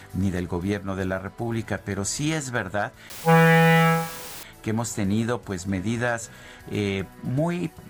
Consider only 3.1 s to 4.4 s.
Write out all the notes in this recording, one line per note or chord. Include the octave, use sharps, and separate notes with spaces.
E3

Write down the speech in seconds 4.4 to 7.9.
que hemos tenido pues medidas eh, muy,